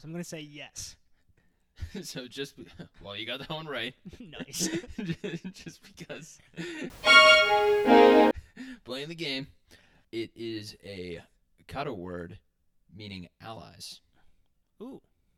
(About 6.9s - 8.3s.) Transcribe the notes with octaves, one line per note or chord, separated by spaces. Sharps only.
D#5 C#6 F6
G#4
A#3 C4 D#4 G#4